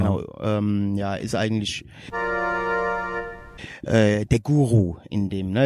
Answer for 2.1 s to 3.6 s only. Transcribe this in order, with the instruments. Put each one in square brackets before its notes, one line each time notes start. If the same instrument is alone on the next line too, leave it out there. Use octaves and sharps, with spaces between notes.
[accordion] F#3 F4 A#4 D5 A#5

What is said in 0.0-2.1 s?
Genau, ähm, ja, ist eigentlich